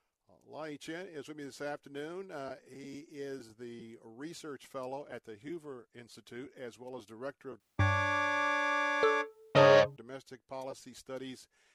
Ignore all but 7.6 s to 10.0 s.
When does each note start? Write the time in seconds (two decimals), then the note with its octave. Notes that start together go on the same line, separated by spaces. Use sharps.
7.79 G2 D4 C#5 D6
9.03 A4
9.56 C#3 D4 D#4 G#4 A#4 C5 C#5 D#5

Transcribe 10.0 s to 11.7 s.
domestic policy studies